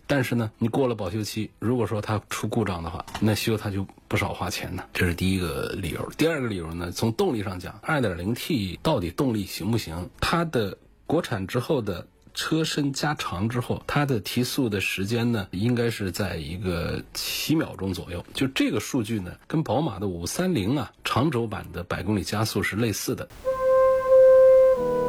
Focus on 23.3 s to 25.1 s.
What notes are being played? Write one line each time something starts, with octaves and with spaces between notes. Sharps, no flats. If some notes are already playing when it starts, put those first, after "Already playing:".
C5
C5
D#3 G3 A#3 B4